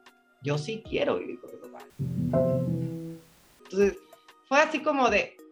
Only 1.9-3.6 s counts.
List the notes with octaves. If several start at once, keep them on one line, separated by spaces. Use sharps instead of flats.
F1
E2
F1 C5 E5
F1
E3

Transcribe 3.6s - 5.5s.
Entonces fue así como de,